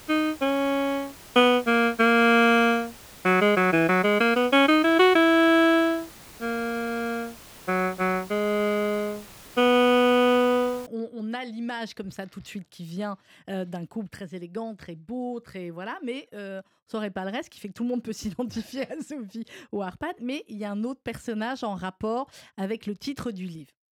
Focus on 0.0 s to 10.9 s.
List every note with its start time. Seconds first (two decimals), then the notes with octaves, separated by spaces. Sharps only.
0.09 D#4
0.42 C#4
1.36 B3
1.67 A#3
2.00 A#3
3.25 F#3
3.41 G#3
3.57 F#3
3.73 E3
3.89 F#3
4.04 G#3
4.20 A#3
4.36 B3
4.53 C#4
4.68 D#4
4.84 E4
4.99 F#4
5.15 E4
6.42 A#3
7.68 F#3
7.99 F#3
8.31 G#3
9.57 B3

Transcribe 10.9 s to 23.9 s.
On, a l'image comme ça tout de suite qui vient euh, d'un couple très élégant, très beau, très voilà. Mais euh, on saurait pas le reste, qui fait que tout le monde peut s'identifier à Sophie ou à Arpad. Mais il y a un autre personnage en rapport avec le titre du livre.